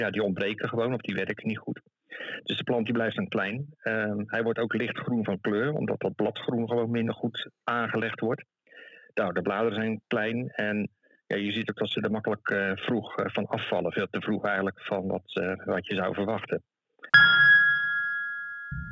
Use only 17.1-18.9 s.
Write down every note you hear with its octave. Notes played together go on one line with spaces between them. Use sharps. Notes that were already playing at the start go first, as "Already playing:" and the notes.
F6 G#6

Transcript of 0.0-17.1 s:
Ja, die ontbreken gewoon of die werken niet goed. Dus de plant die blijft dan klein. Uh, hij wordt ook lichtgroen van kleur, omdat dat bladgroen gewoon minder goed aangelegd wordt. Nou, de bladeren zijn klein en ja, je ziet ook dat ze er makkelijk uh, vroeg van afvallen. Veel te vroeg eigenlijk van wat, wat je zou verwachten.